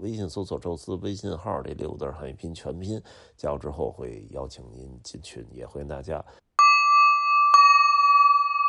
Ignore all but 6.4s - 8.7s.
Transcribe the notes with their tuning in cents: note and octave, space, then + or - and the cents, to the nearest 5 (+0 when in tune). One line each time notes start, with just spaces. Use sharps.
D6 -10
D6 -40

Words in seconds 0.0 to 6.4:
微信搜索“宙斯”微信号这六个字汉语拼全拼，加入之后会邀请您进群，也欢迎大家